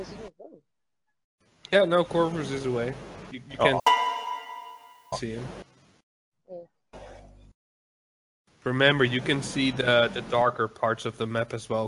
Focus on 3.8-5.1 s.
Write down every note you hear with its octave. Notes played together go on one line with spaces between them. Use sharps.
F5 A#5 B5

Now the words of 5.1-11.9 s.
see him. Yeah. Remember, you can see the the darker parts of the map as well,